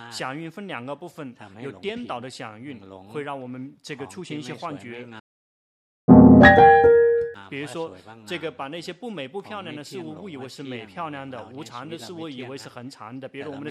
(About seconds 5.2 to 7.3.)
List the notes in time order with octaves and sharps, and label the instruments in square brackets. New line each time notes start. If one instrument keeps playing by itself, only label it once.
[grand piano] F2 B2 G#3 A#3
D5 G5 G#6 A#6
A#4 G5
A#4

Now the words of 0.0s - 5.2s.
想运分两个部分，有颠倒的想运，会让我们这个出现一些幻觉。